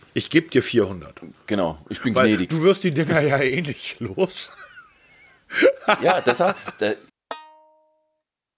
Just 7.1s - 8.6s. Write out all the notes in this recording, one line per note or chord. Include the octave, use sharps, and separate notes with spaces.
D#4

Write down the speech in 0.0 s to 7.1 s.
Ich gebe dir 400. Genau, ich bin Weil gnädig. Du wirst die Dinger ja eh nicht los. Ja, deshalb, da,